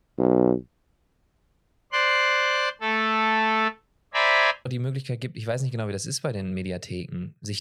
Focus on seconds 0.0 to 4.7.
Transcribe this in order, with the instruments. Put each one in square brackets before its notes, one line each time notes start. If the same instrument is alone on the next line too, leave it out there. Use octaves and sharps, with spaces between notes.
[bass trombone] B1
[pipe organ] C5 D5 C6 F#6
A3 A4
C5 D5 E5 G#5 A#5 B5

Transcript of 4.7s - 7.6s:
auch die Möglichkeit gibt, ich weiß nicht genau, wie das ist bei den Mediatheken, sich